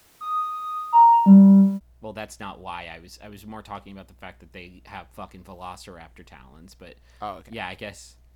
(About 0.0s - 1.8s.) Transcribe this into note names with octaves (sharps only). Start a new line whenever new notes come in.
D#6
A#5
G3